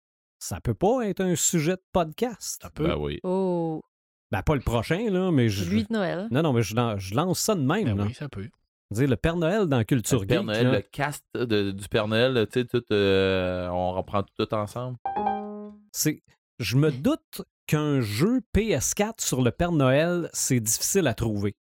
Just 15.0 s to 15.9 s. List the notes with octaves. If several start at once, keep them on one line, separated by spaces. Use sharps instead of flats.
G5
G#3 G#5
G5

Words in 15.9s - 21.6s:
c'est. Je me doute qu'un jeu PS4 sur le Père Noël, c'est difficile à trouver.